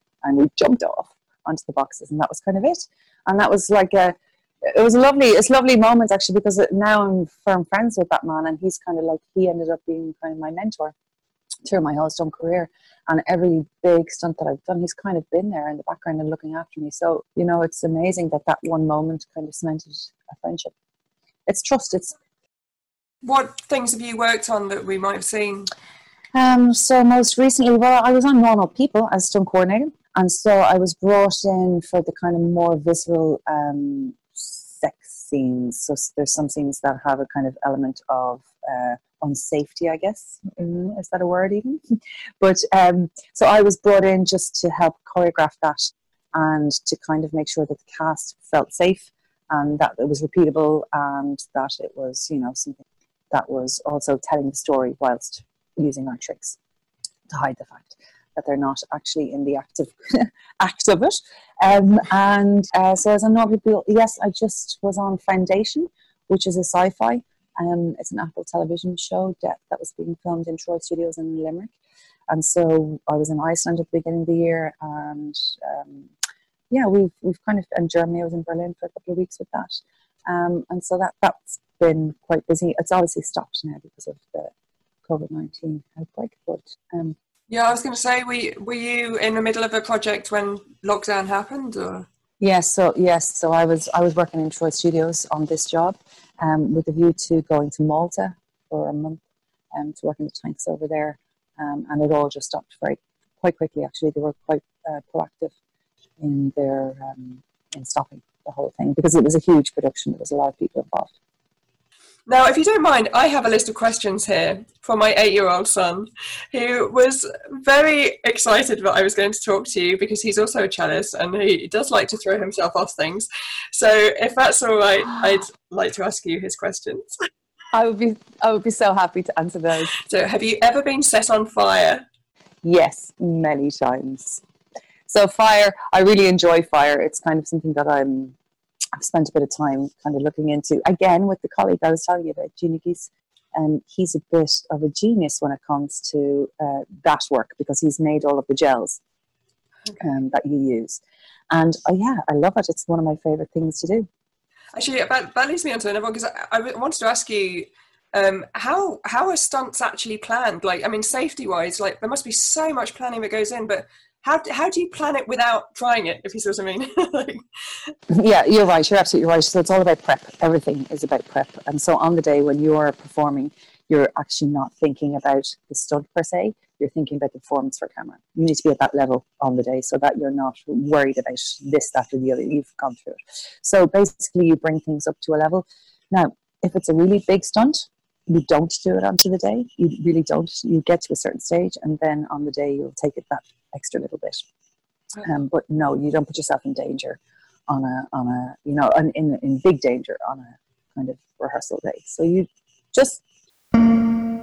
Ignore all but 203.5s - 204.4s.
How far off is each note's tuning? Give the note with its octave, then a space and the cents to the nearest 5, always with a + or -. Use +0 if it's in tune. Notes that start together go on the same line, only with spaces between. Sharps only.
A#3 -35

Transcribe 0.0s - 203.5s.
And we jumped off onto the boxes, and that was kind of it. And that was like a, it was a lovely, it's lovely moment actually because now I'm firm friends with that man, and he's kind of like he ended up being kind of my mentor through my whole stunt career. And every big stunt that I've done, he's kind of been there in the background and looking after me. So, you know, it's amazing that that one moment kind of cemented a friendship. It's trust. It's what things have you worked on that we might have seen? Um, so most recently, well, I was on Normal People as stunt coordinator, and so I was brought in for the kind of more visceral um, sex scenes. So there's some scenes that have a kind of element of uh, on safety, I guess. Mm, is that a word even? but um, so I was brought in just to help choreograph that and to kind of make sure that the cast felt safe and that it was repeatable and that it was, you know, something that was also telling the story whilst using our tricks to hide the fact that they're not actually in the active act of it. Um, and uh, so as a novel, yes, I just was on Foundation, which is a sci-fi um, it's an Apple television show, Death, that was being filmed in Troy Studios in Limerick. And so I was in Iceland at the beginning of the year, and um, yeah, we've we've kind of and Germany. I was in Berlin for a couple of weeks with that, um, and so that that's been quite busy. It's obviously stopped now because of the COVID nineteen outbreak, but um, yeah, I was going to say, were were you in the middle of a project when lockdown happened, or? Yes, so yes, so I was I was working in Troy Studios on this job, um, with a view to going to Malta for a month um, to work in the tanks over there, um, and it all just stopped very quite quickly. Actually, they were quite uh, proactive in their um, in stopping the whole thing because it was a huge production. There was a lot of people involved. Now, if you don't mind, I have a list of questions here for my eight year old son, who was very excited that I was going to talk to you because he's also a cellist and he does like to throw himself off things. So, if that's all right, I'd like to ask you his questions. I would be, I would be so happy to answer those. So, have you ever been set on fire? Yes, many times. So, fire, I really enjoy fire. It's kind of something that I'm I've spent a bit of time kind of looking into again with the colleague I was telling you about, Gina Geese. Um, he's a bit of a genius when it comes to uh, that work because he's made all of the gels um, that you use. And uh, yeah, I love it. It's one of my favorite things to do. Actually, that, that leads me on to another one because I, I wanted to ask you um, how how are stunts actually planned? Like, I mean, safety wise, like there must be so much planning that goes in, but how, how do you plan it without trying it if you see what i mean? Like, yeah you're right you're absolutely right. So it's all about prep. Everything is about prep. And so on the day when you're performing you're actually not thinking about the stunt per se. You're thinking about the performance for camera. You need to be at that level on the day so that you're not worried about this that or the other. You've gone through it. So basically you bring things up to a level. Now if it's a really big stunt you don't do it onto the day. You really don't. You get to a certain stage, and then on the day you'll take it that extra little bit. Um, but no, you don't put yourself in danger on a on a you know in in big danger on a kind of rehearsal day. So you just